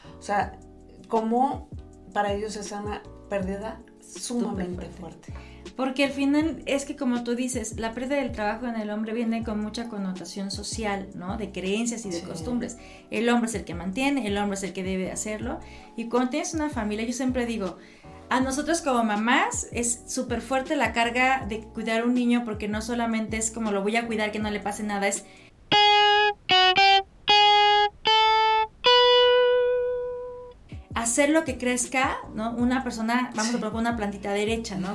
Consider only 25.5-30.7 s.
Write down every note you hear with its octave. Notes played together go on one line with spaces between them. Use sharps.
G#4
F#4
G4
G#4
A4
B4